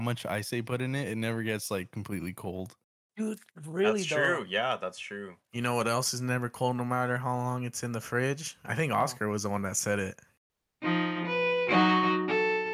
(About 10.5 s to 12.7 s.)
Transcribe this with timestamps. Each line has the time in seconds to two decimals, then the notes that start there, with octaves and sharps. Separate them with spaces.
10.83 F3 D#4
11.26 B4
11.68 F#3 D#4 F#4
12.28 A4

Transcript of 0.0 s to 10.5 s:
much ice they put in it, it never gets like completely cold. Dude, really that's though. true. Yeah, that's true. You know what else is never cold no matter how long it's in the fridge? I think. Oscar was the one that said it.